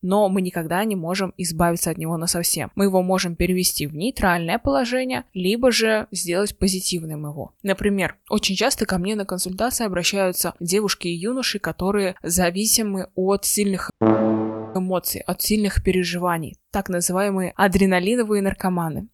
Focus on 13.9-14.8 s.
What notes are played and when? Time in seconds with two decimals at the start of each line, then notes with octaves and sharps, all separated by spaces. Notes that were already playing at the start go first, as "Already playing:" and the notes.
14.02 A2